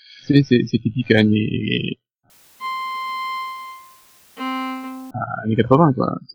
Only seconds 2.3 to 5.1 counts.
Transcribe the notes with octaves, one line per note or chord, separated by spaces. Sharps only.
C6
C4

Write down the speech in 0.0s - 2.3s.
C'est, c'est, c'est typique années,